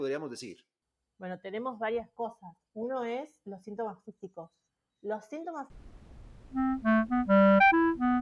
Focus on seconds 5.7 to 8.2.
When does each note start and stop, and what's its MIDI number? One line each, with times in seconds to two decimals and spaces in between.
6.53 6.74 60
6.84 7.01 57
7.11 7.22 59
7.28 7.60 55
7.60 7.71 79
7.73 7.91 64
7.98 8.18 59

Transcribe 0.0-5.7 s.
podríamos decir? Bueno, tenemos varias cosas. Uno es los síntomas físicos. Los síntomas